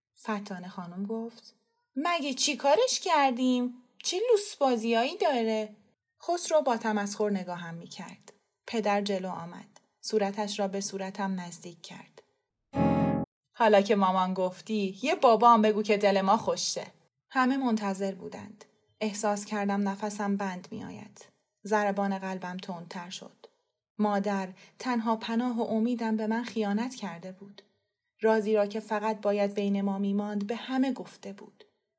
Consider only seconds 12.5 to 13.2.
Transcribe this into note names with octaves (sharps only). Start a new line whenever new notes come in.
F2 C3 D#3 A3 C#4